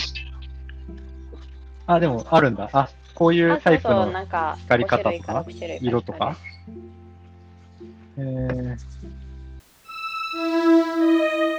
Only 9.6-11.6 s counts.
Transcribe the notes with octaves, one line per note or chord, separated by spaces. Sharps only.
E6
E4
D#5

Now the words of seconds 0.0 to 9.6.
あ、でもあるんだ。あ、こういうタイプのなんか、光り方とか？5種類か6種類色とか？えー、